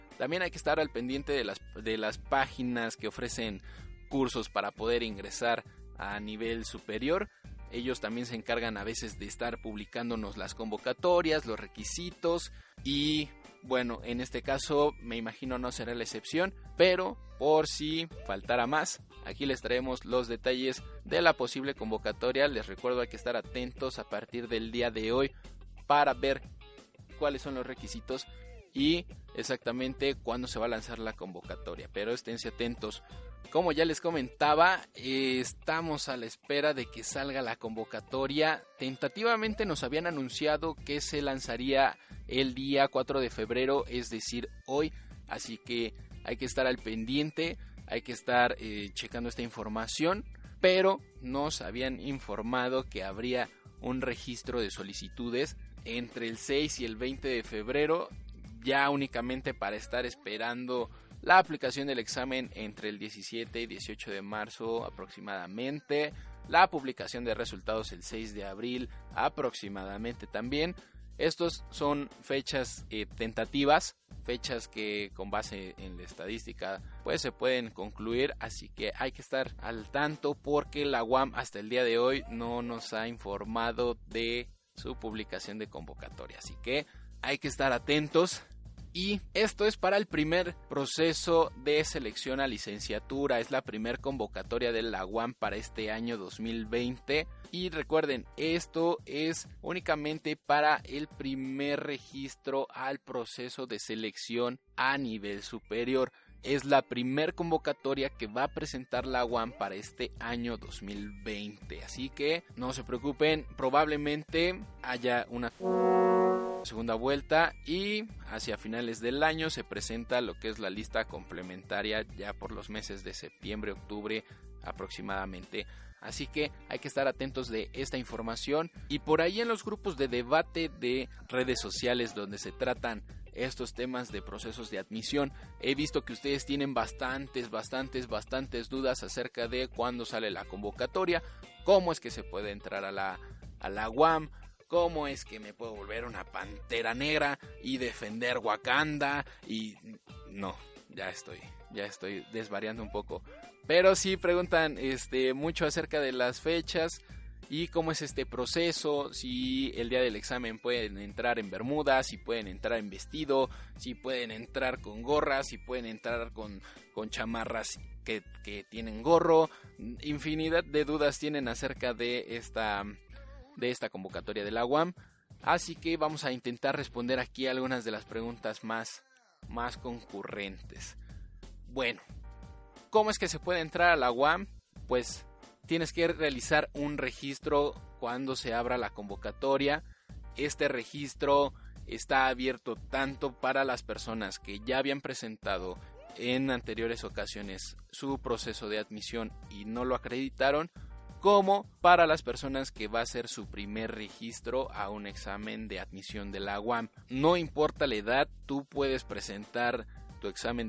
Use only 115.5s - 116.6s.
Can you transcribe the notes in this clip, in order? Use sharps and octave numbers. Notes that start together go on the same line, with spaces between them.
F#3 A#3 B3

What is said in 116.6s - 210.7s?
segunda vuelta y hacia finales del año se presenta lo que es la lista complementaria ya por los meses de septiembre, octubre aproximadamente. Así que hay que estar atentos de esta información y por ahí en los grupos de debate de redes sociales donde se tratan estos temas de procesos de admisión. He visto que ustedes tienen bastantes, bastantes, bastantes dudas acerca de cuándo sale la convocatoria, cómo es que se puede entrar a la, a la UAM, cómo es que me puedo volver una pantera negra y defender Wakanda y no, ya estoy, ya estoy desvariando un poco. Pero sí preguntan este mucho acerca de las fechas y cómo es este proceso, si el día del examen pueden entrar en bermudas, si pueden entrar en vestido, si pueden entrar con gorras, si pueden entrar con, con chamarras que, que, tienen gorro, infinidad de dudas tienen acerca de esta, de esta convocatoria de la UAM, así que vamos a intentar responder aquí algunas de las preguntas más, más concurrentes. Bueno, ¿cómo es que se puede entrar a la UAM? Pues tienes que realizar un registro cuando se abra la convocatoria. Este registro está abierto tanto para las personas que ya habían presentado en anteriores ocasiones su proceso de admisión y no lo acreditaron, como para las personas que va a ser su primer registro a un examen de admisión de la UAM. No importa la edad, tú puedes presentar tu examen